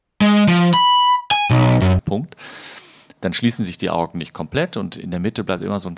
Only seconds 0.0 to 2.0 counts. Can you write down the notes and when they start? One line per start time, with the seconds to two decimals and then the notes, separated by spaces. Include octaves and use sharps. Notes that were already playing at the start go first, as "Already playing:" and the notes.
0.21 G#3
0.48 F3
0.74 B5
1.31 G#5
1.50 B1
1.81 F#2